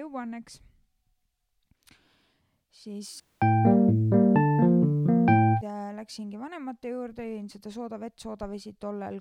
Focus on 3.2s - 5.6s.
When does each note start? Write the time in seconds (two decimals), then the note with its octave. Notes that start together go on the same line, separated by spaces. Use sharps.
3.42 A2 G5
3.65 G3 A#3
3.89 A2
4.12 G3 A#3
4.35 D3 A5
4.59 F3 A#3
4.82 D3
5.06 F3 A#3
5.28 A2 G5